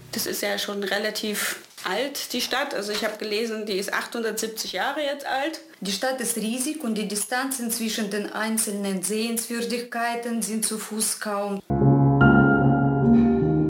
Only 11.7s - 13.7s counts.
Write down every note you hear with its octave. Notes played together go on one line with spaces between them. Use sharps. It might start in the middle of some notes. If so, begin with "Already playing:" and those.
Already playing: C#2
C#3
C#2 F6
C#3
D#2
D#3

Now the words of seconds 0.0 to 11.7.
Das ist ja schon relativ alt, die Stadt. Also ich habe gelesen, die ist 870 Jahre jetzt alt. Die Stadt ist riesig und die Distanzen zwischen den einzelnen Sehenswürdigkeiten sind zu Fuß kaum